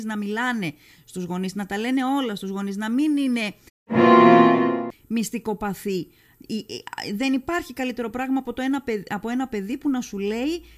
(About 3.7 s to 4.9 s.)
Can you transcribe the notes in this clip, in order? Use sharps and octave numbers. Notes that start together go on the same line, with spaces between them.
B2 E3 A#3 C4 F4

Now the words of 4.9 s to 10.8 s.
μυστικοπαθή. Δεν υπάρχει καλύτερο πράγμα από, το ένα, παιδί, από ένα παιδί που να σου λέει